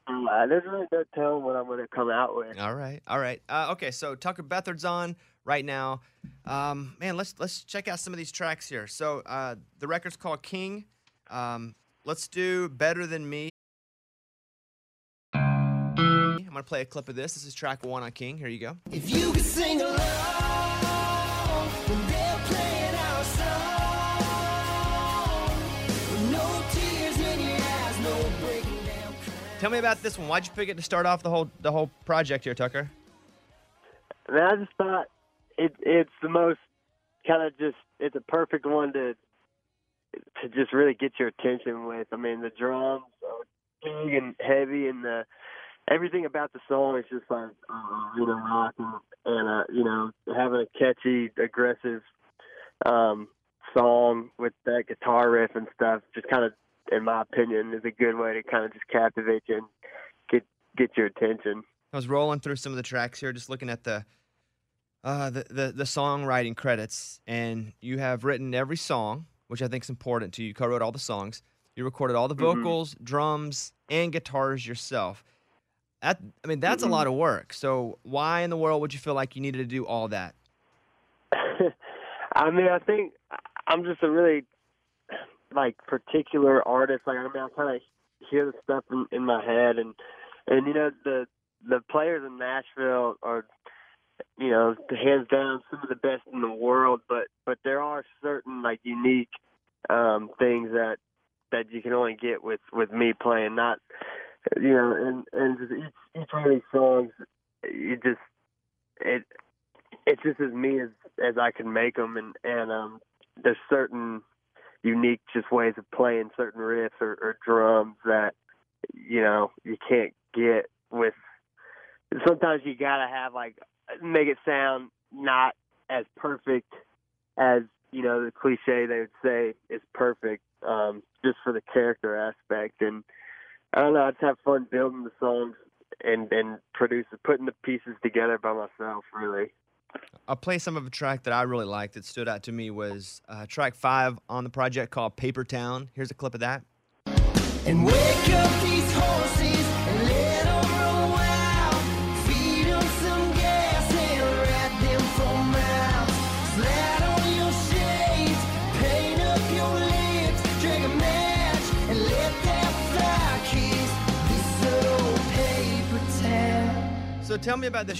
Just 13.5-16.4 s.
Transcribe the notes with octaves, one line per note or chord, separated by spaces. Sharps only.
C#2
E3